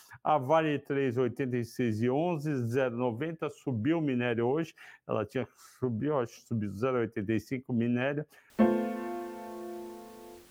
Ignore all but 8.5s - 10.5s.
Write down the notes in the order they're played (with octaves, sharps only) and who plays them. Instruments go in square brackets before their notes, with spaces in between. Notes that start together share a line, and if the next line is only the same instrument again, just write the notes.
[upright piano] A3 B3 F4 C5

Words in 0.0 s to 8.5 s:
a Vale 3, 86 e 11, 0,90, subiu o minério hoje, ela tinha subiu, acho que subiu 0,85 minério,